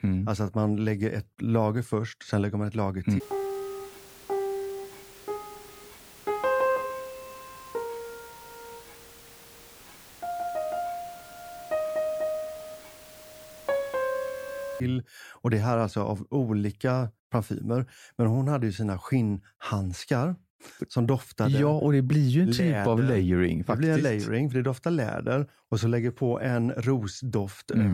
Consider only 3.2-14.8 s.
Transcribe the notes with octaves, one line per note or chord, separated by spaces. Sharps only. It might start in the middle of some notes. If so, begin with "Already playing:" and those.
Already playing: G#4
G4
G4
G#4
G#4
C5
C5
C5
A#4
F5
F5
D#5
F5
D#5
D#5
D#5
C#5
C5